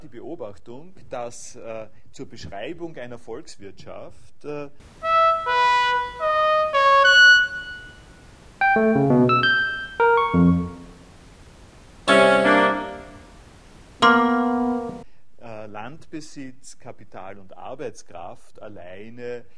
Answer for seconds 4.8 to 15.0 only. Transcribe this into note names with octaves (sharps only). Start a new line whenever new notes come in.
E5
B4
D#5
C#5
F#6
G5
A3
C#3
B2
E6
G6
A#4
C#6
F2
C2 C#4 E5 A5
A#3 D4
A#3 B3 C6 D6 F6